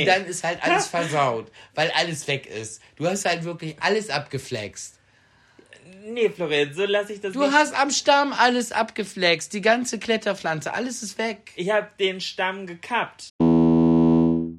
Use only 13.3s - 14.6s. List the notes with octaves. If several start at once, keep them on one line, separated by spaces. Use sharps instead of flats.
E2